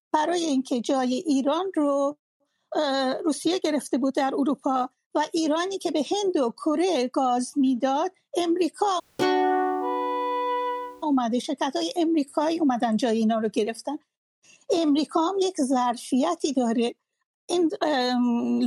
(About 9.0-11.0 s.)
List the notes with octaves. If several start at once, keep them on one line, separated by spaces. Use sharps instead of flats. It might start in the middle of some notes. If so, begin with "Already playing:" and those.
D4 F#4 C#6
B4